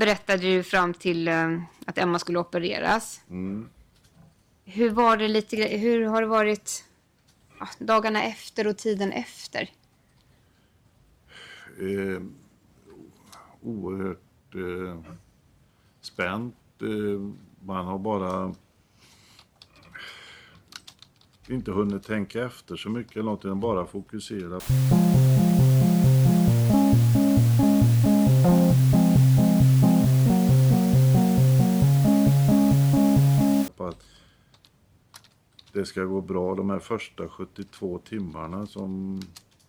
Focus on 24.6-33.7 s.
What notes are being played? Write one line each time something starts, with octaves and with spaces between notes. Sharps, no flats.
C3
F3 G#3
C3
F3 G#3
C3
F3 G#3
C3
F3 G#3
A#2
G#3 C#4
A#2
G#3 C#4
A#2
G#3 C#4
A#2
G#3 C#4
C3
F3 G#3 C4
C3
F3 G#3 C4
C3
F3 G#3 C4
C3
F3 G#3 C4
C3
F#3 A#3
C3
F#3 A#3
C3
F#3 A#3
C3
F#3 A#3
C#3
G#3 C#4
C#3
G#3 C#4
C#3
G#3 C#4
C#3
G#3 C#4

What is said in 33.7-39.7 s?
på att det ska gå bra de här första 72 timmarna som